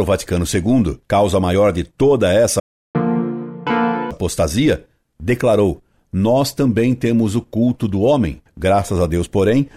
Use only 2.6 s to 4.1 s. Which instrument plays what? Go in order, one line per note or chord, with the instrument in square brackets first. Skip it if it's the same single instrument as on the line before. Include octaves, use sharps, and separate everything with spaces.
[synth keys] D3 F3 A#3
D3 F3 A#3 A4 B4